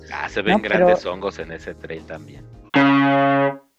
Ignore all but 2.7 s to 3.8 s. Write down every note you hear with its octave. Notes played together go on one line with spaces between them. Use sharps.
C#3